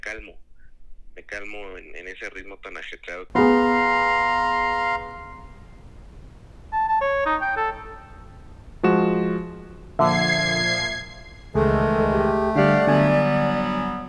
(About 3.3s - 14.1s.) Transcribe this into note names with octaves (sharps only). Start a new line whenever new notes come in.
B3 G#4 F5 A#5 C6
A5
A5
C#5
D#4
G5
A4
F3 G#3 F#4 E7
A#2 D3 F3 E5 G#6 C7
C#2 D#3 E3 G#3 A3 G#4 A4
G4
D3 G3 G4 D5 F5 F#5
D3 F#3 G3 B3 G#5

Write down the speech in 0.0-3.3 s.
calmo, me calmo en, en, ese ritmo tan ajetreado